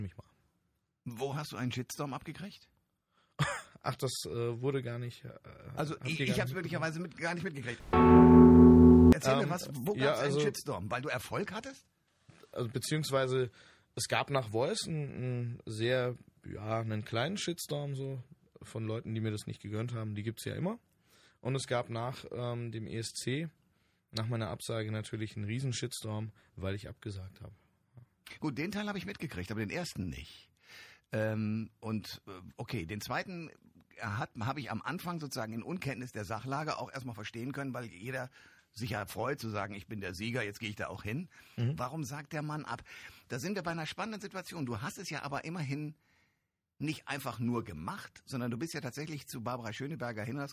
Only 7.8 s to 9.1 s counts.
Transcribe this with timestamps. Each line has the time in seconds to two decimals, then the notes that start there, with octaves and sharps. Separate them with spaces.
7.93 E2 F#4 A4
8.16 E2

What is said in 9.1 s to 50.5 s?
Erzähl Ähm, mir was, wo gab es ja, einen also- Shitstorm? Weil du Erfolg hattest? also beziehungsweise es gab nach Voice einen, einen sehr, ja, einen kleinen Shitstorm so von Leuten, die mir das nicht gegönnt haben. Die gibt's ja immer. Und es gab nach ähm, dem ESC, nach meiner Absage natürlich einen riesen Shitstorm, weil ich abgesagt habe. Gut, den Teil habe ich mitgekriegt, aber den ersten nicht. Ähm, und äh, okay, den zweiten hat habe ich am Anfang sozusagen in Unkenntnis der Sachlage auch erstmal verstehen können, weil jeder sich ja freut zu sagen, ich bin der Sieger, jetzt gehe ich da auch hin. Warum sagt der Mann ab? Da sind wir bei einer spannenden Situation. Du hast es ja aber immerhin nicht einfach nur gemacht, sondern du bist ja tatsächlich zu Barbara Schöneberger hin und hast